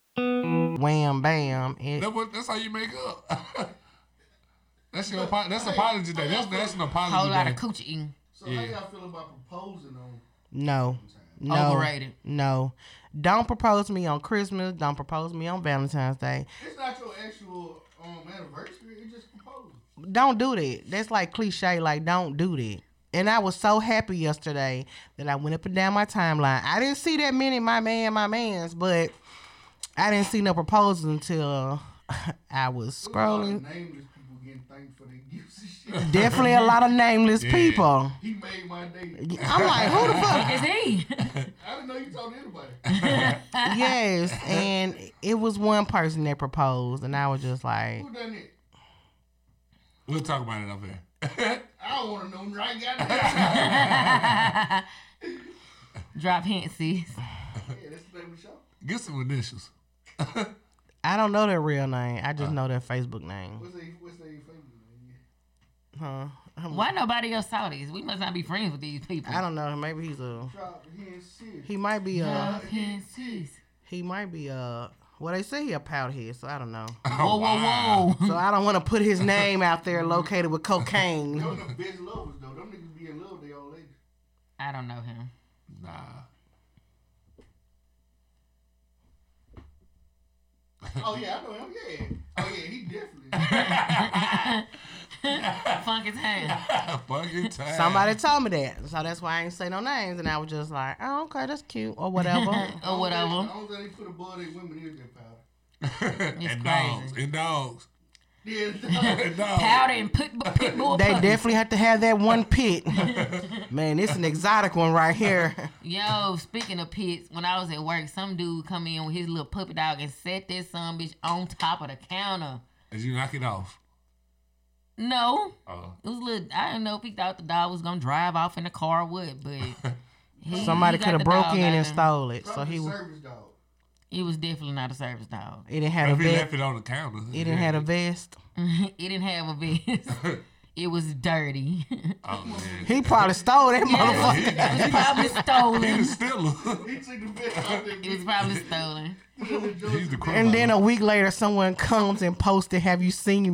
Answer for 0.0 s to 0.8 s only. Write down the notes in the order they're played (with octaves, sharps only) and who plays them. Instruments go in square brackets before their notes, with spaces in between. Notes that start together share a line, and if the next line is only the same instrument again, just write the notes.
[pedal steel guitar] B3
E3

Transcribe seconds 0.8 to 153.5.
wham bam. And That what, that's how you make up. that's your apo- that's apology day. That's that's an apology Whole lot day. of coochie eating. So how y'all feel about proposing on? no, no, Overrated. No, don't propose to me on Christmas. Don't propose to me on Valentine's Day. It's not your actual um anniversary. It's just proposing. Don't do that. That's like cliche. Like don't do that. And I was so happy yesterday that I went up and down my timeline. I didn't see that many my man, my man's, but I didn't see no proposals until I was There's a lot of scrolling. Nameless people getting thanked for their gifts and shit. Definitely a lot of nameless Yeah. people. he made my day. I'm like, who the fuck? Is he? I didn't know you told anybody. Yes, and it was one person that proposed, and I was just like, Who done it? We'll talk about it up here. I don't want to know right goddamn. Drop hints, sis. yeah, that's the name of the show. Get some initials. I don't know their real name. I just uh. know their Facebook name. What's they what's they favorite name? Huh? I'm- Why nobody else saw these? We must not be friends with these people. I don't know. Maybe he's a. He and Sid. He might be a. Drop hints, sis. He might be a. Well, they say he a powderhead, so I don't know. Whoa, whoa, oh, whoa. So I don't want to put his name out there, located with cocaine. Them the best lovers though. Them niggas be in love with their old ladies. I don't know him. Nah. Oh yeah, I know him. Yeah. Oh yeah, he definitely. Funk his hand. Fucking time. Somebody told me that, so that's why I ain't say no names, and I was just like, oh, okay, that's cute or whatever. Or whatever. I don't think they put above their women is their powder. It's and crazy. dogs. And dogs. Yeah. And dogs. Powder and pit, pit bull they puppy. definitely have to have that one pit. Man, it's an exotic one right here. Yo, speaking of pits, when I was at work, some dude come in with his little puppy dog and set this son bitch on top of the counter. As you knock it off. No, Oh. it was a little. I didn't know if he thought the dog was gonna drive off in the car or what, but he, Somebody could have broke in and there. stole it, so he was. service dog. It was definitely not a service dog. It didn't have a If he vest. left it on the counter. It didn't have a vest. it didn't have a vest. it was dirty. Oh, man. He probably stole that motherfucker. it was probably He stolen. the stealer. He took the best out there. It was probably stolen. He's the criminal. And then a week later, someone comes and posted, "Have you seen